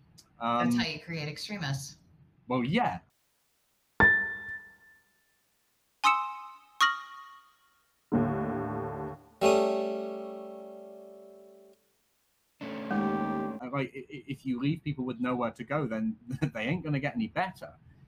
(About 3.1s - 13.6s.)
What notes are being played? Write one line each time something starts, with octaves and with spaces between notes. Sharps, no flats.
A6
G#5 C6 D#6 E6 C#7 E7
C#6 D#6 F6 A#6 F#7
D#2 A2 D3
G3 A3 C#4 D#6
A3 C#4 D4
D#2 G#3 G4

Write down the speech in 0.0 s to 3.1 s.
Um, that's how you create extremists. Well, yeah.